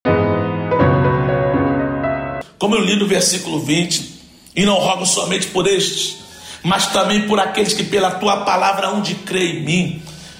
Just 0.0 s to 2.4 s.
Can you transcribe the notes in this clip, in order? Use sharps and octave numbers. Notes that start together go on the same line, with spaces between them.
G#2 E3 G#3 B3 D#5
B4
C#2 B2 F#3 B3 C#5
B4
C#5
C#2 C#3 G#3 B3 C#5
D#5
E5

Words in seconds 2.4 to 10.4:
como eu li no versículo 20, e não rogo somente por estes, mas também por aqueles que pela tua palavra hão de crer em mim.